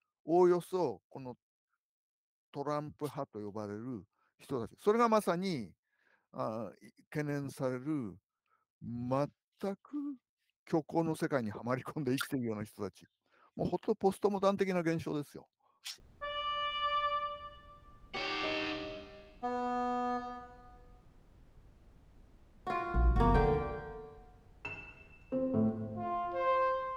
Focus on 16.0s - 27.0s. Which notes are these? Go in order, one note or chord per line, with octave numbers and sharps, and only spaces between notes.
D5
D#4 G4 C#5 D5 F#5
G2 D#5
B3
F4 F#4
A#1
F#1 A#3 B3 F#4
D3 D#3 G5
E7
C4
A2
F4
C5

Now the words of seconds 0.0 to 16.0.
おおよそこのトランプ派と呼ばれる人たち、それがまさにあ懸念される全く虚構の世界にはまり込んで生きているような人たち、もうほんとポストモダン的な現象ですよ。